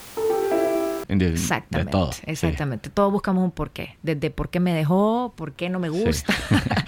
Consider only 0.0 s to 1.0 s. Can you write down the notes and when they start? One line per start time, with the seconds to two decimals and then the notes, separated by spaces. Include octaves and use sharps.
0.17 A4
0.30 G4
0.51 E4